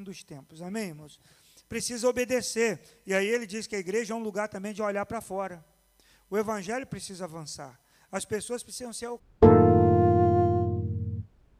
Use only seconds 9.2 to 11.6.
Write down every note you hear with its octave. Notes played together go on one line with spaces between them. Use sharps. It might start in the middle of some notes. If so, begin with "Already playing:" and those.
F#2 A2 D#3 A#3 D#4 F4 A4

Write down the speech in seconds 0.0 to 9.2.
dos tempos. Amém, irmãos? precisa obedecer. E aí ele diz que a igreja é um lugar também de olhar para fora. O evangelho precisa avançar. As pessoas precisam ser,